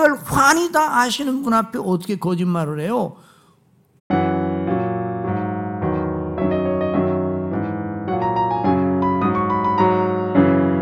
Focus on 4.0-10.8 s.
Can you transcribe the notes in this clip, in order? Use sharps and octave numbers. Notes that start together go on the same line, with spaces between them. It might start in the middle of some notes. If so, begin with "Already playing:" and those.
F#2 E3 F#5
A#2 F#3
G#2 F#3
E2 D#3 F#3
F#2 D#3 F#3 E5
D#5
C#5
D#5
F#2 D#3 F#3 E5
G#2 E3
A#2 F#3 F#5
A#5
A#5
G#5
F#2 C#3 F#3 G#5
B5
G#2 F#3 D#6
C#6
B5
B5
G#2 F#3 A#5
F#2 C#3 E3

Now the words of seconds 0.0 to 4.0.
걸 환히 다 아시는 분 앞에 어떻게 거짓말을 해요?